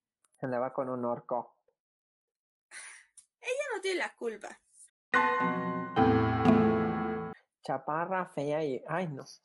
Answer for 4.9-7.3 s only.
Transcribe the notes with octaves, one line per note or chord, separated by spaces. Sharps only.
B3 A5 C6 F#6 A#6
F2 B2 F#3
E2 A2 C3 G5
E3 F3 G#3 A3 B3